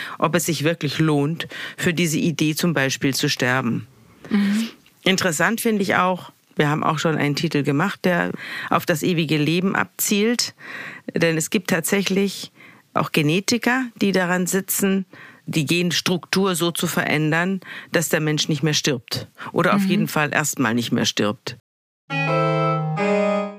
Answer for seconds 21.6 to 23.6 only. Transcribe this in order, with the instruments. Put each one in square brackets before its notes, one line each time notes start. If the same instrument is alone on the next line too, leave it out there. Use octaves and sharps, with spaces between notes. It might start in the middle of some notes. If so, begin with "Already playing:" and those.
[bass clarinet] D#3 [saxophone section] C#4
[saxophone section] E4 A4 C5
[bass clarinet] G3 [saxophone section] G#3 D#4 G#4